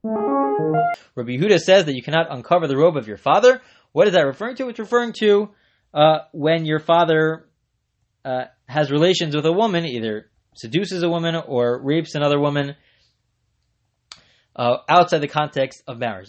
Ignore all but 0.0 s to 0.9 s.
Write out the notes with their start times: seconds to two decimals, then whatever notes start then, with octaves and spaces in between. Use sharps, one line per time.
0.04 A3
0.16 G#4
0.28 C#4
0.43 G#4
0.59 D#3
0.74 F5